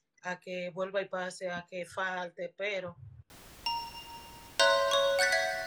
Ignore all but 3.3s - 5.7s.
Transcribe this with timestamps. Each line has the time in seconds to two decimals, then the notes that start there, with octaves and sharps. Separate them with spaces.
3.66 A#5
4.60 C#5 E5 A#5 C6 F#6 G6
4.91 C#5 C#6
5.19 F#5 F#6 G6 A6 B6
5.32 E5 G#6 B6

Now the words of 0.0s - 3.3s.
a que vuelva y pase, a que falte, pero